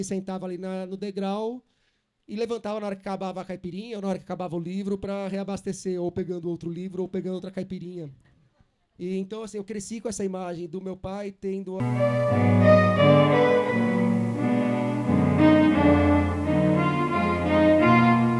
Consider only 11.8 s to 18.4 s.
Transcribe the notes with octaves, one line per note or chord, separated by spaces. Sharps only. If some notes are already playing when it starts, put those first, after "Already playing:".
Already playing: B2 G#3 B3
D5
G#2 F#3 B3
D#5
D3 G#3 B3 D5
B4
A#2 F#3 B3 B4
B2 G#3 B3 D4
F#2 D3 G#3 B3
D#4
F2 D3 G#3 D4
D3 F#3 B3 D#4
F4
F2 F3 G#3 F4
D#4
B2 A#3 F4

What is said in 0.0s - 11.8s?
sentava ali na, no degrau e levantava na hora que acabava a caipirinha ou na hora que acabava o livro para reabastecer, ou pegando outro livro ou pegando outra caipirinha. E então, assim, eu cresci com essa imagem do meu pai tendo